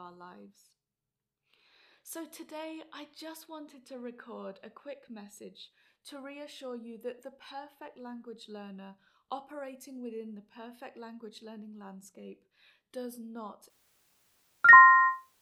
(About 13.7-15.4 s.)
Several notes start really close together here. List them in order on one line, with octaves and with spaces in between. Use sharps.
F6 A#6 C6